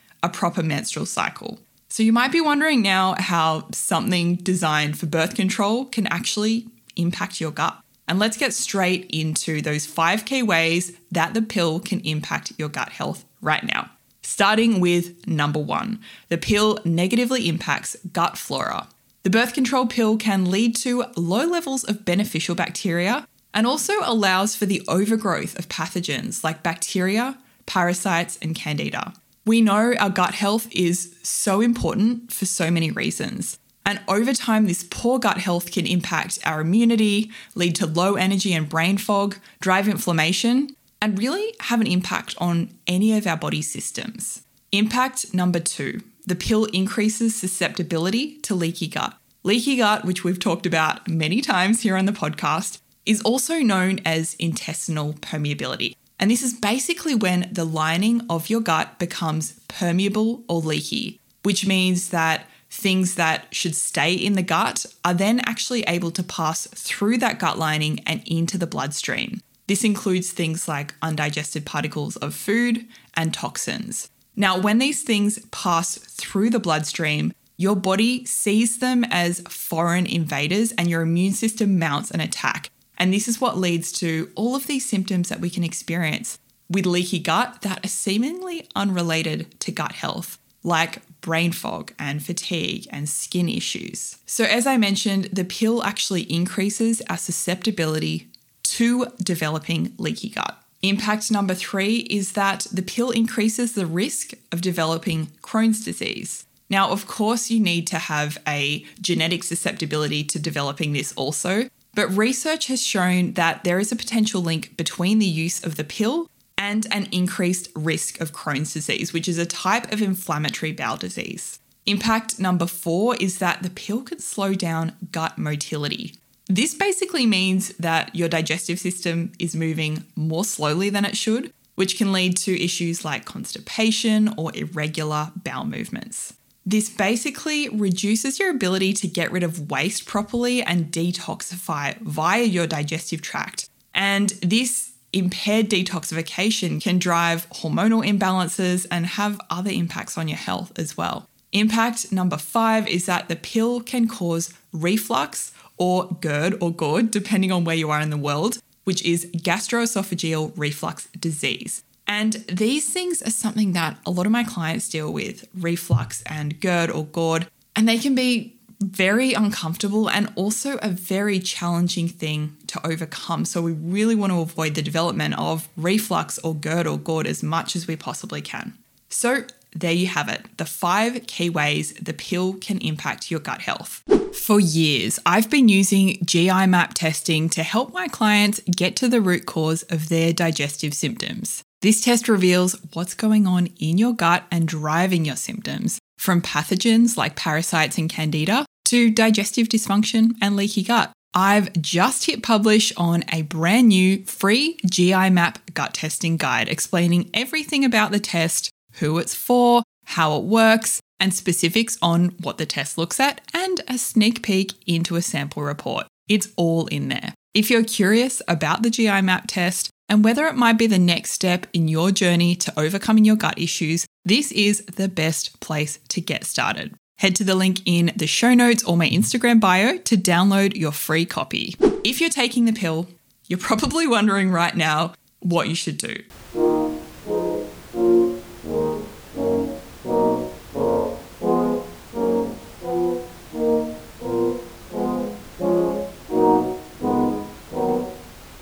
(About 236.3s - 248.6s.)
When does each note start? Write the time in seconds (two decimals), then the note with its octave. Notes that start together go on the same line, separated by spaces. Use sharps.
236.55 D#3 A#3 F4
237.24 F3 G#3 D#4 G#4 B4
237.94 F3 A#3 C#4 F4
238.63 D#2 D#3 G#3
239.33 F#2 D#3 A#3 C#4
240.03 B2 F#3 A#3 D#4
240.72 F2 C#3 F3 A#3
241.42 F3 G#3 B3
242.12 G#2 F#3 A#3 C#4
242.81 F3 B3 F4
243.52 D#3 A#3 D#4
244.21 A#2 F3 B3 F4 A#4
244.90 F3 G#3 B3
245.60 F3 G#3 C#4
246.30 B2 F#3 A#3 D#4 F#4
246.99 F2 D#3 G#3 B3
247.69 D#2 D#3 F#3 B3